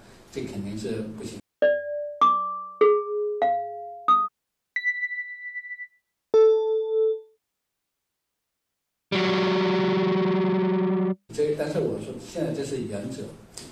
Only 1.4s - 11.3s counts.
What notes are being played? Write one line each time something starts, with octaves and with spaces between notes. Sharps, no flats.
D5
D6
G#4
F5
D#6
B6
A4
F#3 G3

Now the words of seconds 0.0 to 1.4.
这肯定是不行。